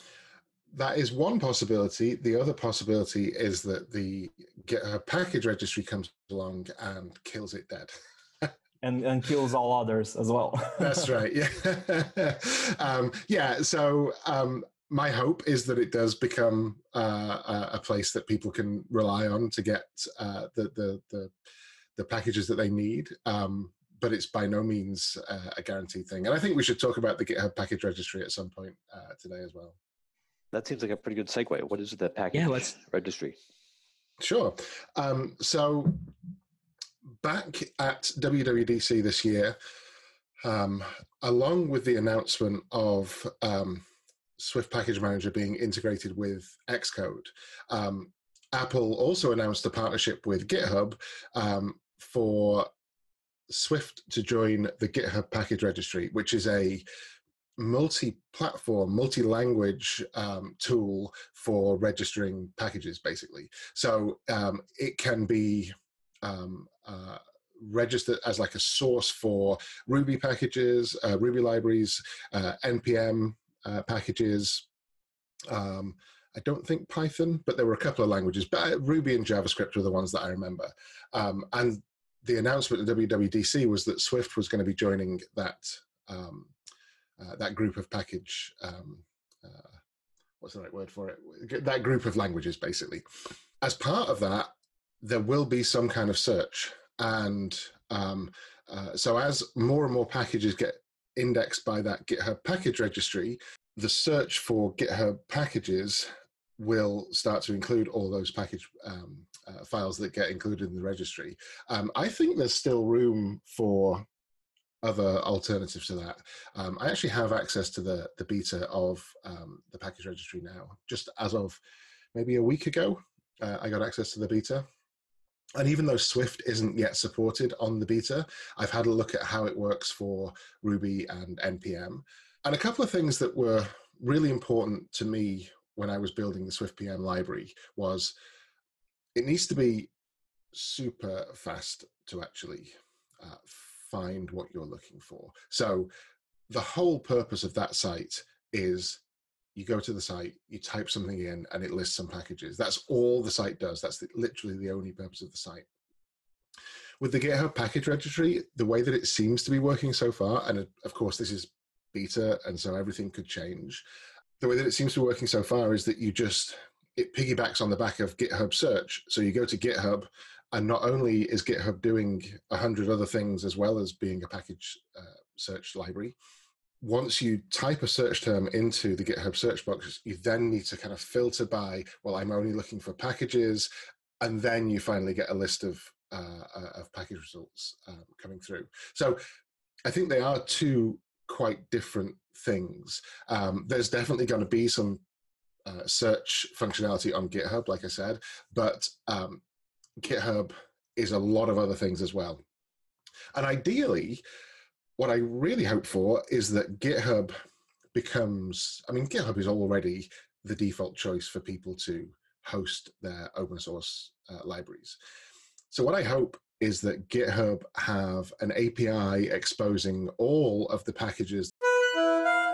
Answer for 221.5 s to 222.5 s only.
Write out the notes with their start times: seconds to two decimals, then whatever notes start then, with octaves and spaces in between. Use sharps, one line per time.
221.63 B4
221.82 F#6
221.95 E4
222.25 F5